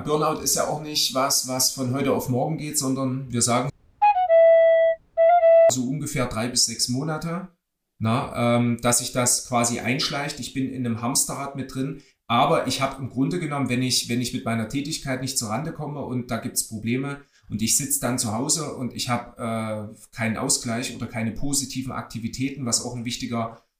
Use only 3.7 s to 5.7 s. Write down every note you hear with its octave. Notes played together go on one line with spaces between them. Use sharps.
G#5
F#5
E5
E5
F5
E5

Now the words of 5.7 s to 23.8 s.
so ungefähr drei bis sechs Monate. Na, ähm, dass sich das quasi einschleicht. Ich bin in einem Hamsterrad mit drin. Aber ich habe im Grunde genommen, wenn ich, wenn ich mit meiner Tätigkeit nicht zurande komme und da gibt's Probleme und ich sitze dann zu Hause und ich habe äh, keinen Ausgleich oder keine positiven Aktivitäten, was auch ein wichtiger